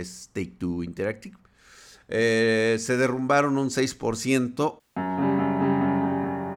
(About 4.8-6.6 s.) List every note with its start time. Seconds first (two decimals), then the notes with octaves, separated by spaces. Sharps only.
4.97 F#2
5.18 C#3 G3
5.39 F#2
5.60 C#3 G3
5.81 F#2
6.01 C#3 G3
6.24 F#2